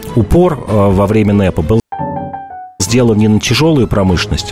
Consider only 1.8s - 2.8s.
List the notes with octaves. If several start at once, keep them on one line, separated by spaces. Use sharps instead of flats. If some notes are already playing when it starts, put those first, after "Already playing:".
G5
F#1 E2 D3 A5
G5
G5
F#5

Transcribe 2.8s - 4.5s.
сделан не на тяжелую промышленность,